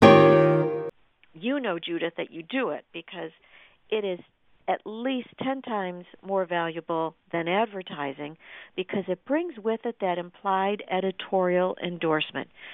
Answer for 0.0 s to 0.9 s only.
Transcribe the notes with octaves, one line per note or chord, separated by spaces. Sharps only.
D#3 F4 G4 C#5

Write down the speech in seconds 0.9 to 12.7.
You know, Judith, that you do it because it is at least 10 times more valuable than advertising because it brings with it that implied editorial endorsement.